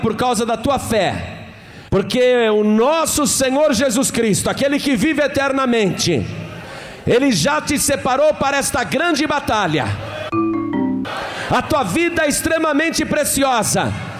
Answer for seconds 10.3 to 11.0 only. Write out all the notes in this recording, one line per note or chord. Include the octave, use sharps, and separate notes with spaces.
A2 E4
D4
G3 C4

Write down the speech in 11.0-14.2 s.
A tua vida é extremamente preciosa.